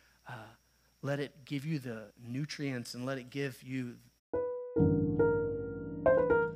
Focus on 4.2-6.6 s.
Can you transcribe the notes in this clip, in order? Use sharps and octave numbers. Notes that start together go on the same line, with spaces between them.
B4
A1 G2 D3 A#4
A#4
C5
B4
A#4